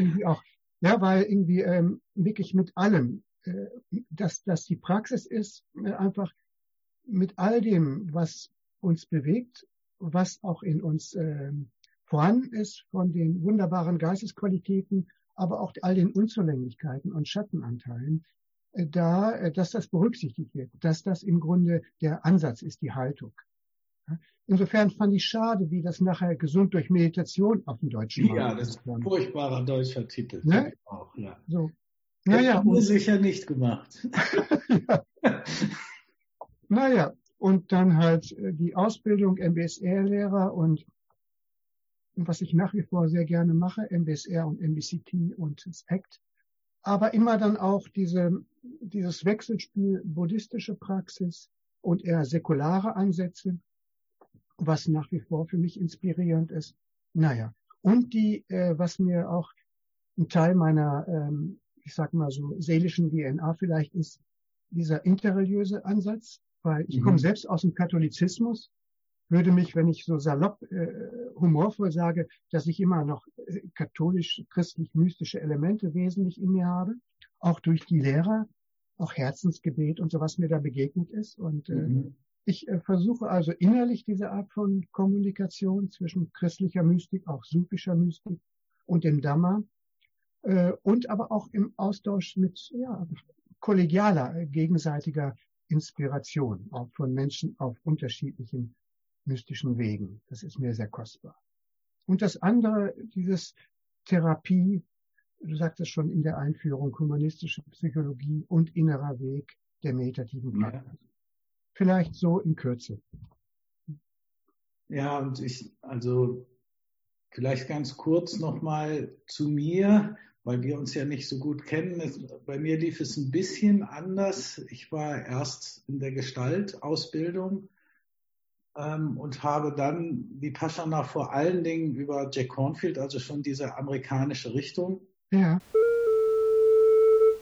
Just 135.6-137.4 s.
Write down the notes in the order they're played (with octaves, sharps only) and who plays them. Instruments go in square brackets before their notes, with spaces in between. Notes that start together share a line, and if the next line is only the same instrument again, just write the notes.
[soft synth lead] A4
A#4
A4
A4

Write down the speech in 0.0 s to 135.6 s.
irgendwie auch, ja, weil irgendwie ähm, wirklich mit allem, äh, dass, dass die Praxis ist, äh, einfach mit all dem, was uns bewegt, was auch in uns äh, vorhanden ist, von den wunderbaren Geistesqualitäten, aber auch all den Unzulänglichkeiten und Schattenanteilen, äh, da, äh, dass das berücksichtigt wird, dass das im Grunde der Ansatz ist, die Haltung. Insofern fand ich schade, wie das nachher gesund durch Meditation auf dem deutschen Markt Ja, das ist ein furchtbarer deutscher Titel. Ne? Auch, ja. So. Naja, haben wir sicher nicht gemacht. ja. Naja, und dann halt äh, die Ausbildung MBSR-Lehrer und was ich nach wie vor sehr gerne mache, MBSR und MBCT und das ACT. Aber immer dann auch diese, dieses Wechselspiel buddhistische Praxis und eher säkulare Ansätze, was nach wie vor für mich inspirierend ist. Naja, und die, äh, was mir auch ein Teil meiner, ähm, ich sag mal so, seelischen DNA vielleicht ist, dieser interreligiöse Ansatz, weil ich mhm. komme selbst aus dem Katholizismus, würde mich, wenn ich so salopp äh, humorvoll sage, dass ich immer noch äh, katholisch-christlich-mystische Elemente wesentlich in mir habe, auch durch die Lehrer, auch Herzensgebet und so was mir da begegnet ist. Und äh, mhm. ich äh, versuche also innerlich diese Art von Kommunikation zwischen christlicher Mystik, auch sufischer Mystik und dem Dhamma äh, und aber auch im Austausch mit ja, kollegialer, äh, gegenseitiger Inspiration, auch von Menschen auf unterschiedlichen mystischen Wegen. Das ist mir sehr kostbar. Und das andere, dieses Therapie, du sagtest schon in der Einführung, humanistische Psychologie und innerer Weg der meditativen Praxis. Ja. Vielleicht so in Kürze. Ja, und ich, also vielleicht ganz kurz nochmal zu mir weil wir uns ja nicht so gut kennen. Es, bei mir lief es ein bisschen anders. Ich war erst in der Gestaltausbildung ähm, und habe dann die Paschana vor allen Dingen über Jack Cornfield, also schon diese amerikanische Richtung, ja.